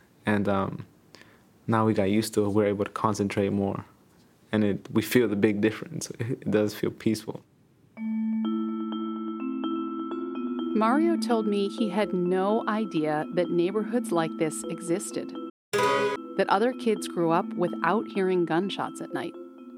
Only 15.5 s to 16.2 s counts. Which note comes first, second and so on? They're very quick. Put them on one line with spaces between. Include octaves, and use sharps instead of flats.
G#3 B4 C#4